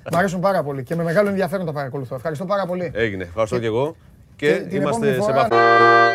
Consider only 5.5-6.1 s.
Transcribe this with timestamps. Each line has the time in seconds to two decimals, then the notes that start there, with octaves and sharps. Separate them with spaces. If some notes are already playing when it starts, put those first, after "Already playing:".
5.51 A#2 G4
5.79 A#2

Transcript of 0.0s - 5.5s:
μ' αρέσουν πάρα πολύ και με μεγάλο ενδιαφέρον το παρακολουθώ. Ευχαριστώ πάρα πολύ. Έγινε. Ευχαριστώ και εγώ. Και, την είμαστε επόμενη σε φορά, επαφή.